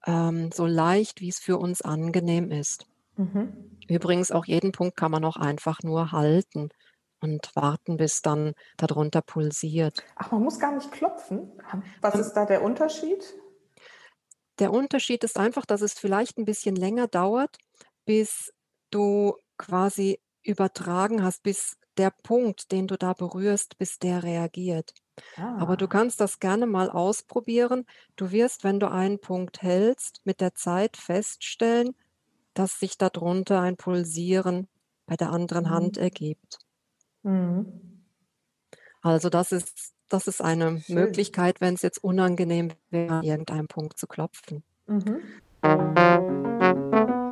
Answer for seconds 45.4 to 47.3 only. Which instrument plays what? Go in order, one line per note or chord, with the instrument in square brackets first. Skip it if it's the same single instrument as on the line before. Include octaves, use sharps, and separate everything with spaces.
[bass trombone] D#3 [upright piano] F#3
[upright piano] D#3
[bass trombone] F3 [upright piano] F#3
[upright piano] F#3
C#3
A#3
[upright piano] C#3 [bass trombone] F#3
[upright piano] C#3
[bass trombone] A3 [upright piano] B3
[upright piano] B3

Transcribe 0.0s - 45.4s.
ähm, so leicht, wie es für uns angenehm ist. Mhm. Übrigens, auch jeden Punkt kann man auch einfach nur halten und warten, bis dann darunter pulsiert. Ach, man muss gar nicht klopfen. Was ist da der Unterschied? Der Unterschied ist einfach, dass es vielleicht ein bisschen länger dauert, bis du quasi übertragen hast, bis der Punkt, den du da berührst, bis der reagiert. Ah. Aber du kannst das gerne mal ausprobieren. Du wirst, wenn du einen Punkt hältst, mit der Zeit feststellen, dass sich darunter ein Pulsieren bei der anderen mhm. Hand ergibt. Mhm. Also das ist, das ist eine Schön. Möglichkeit, wenn es jetzt unangenehm wäre, an irgendeinem Punkt zu klopfen. Mhm.